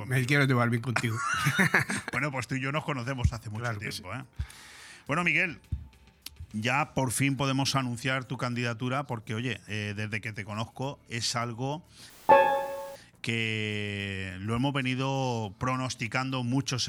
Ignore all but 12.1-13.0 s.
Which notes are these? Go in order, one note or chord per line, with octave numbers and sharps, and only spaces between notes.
C#5 G#5 A5